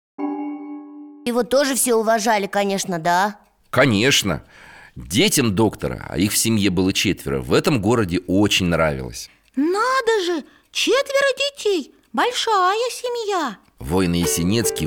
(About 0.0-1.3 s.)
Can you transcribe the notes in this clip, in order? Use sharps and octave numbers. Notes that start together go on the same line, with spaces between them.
D4 G4 D5 G5 B5